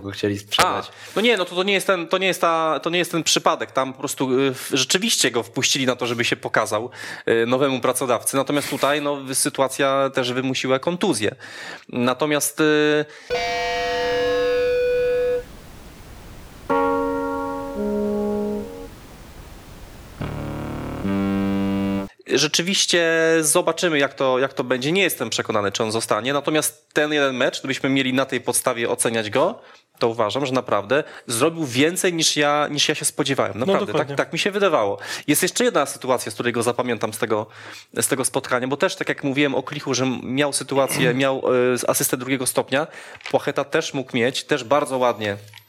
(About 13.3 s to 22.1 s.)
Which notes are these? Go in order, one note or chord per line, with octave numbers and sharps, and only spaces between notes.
B4 F5
C#4 A#4
G#3
D1
G2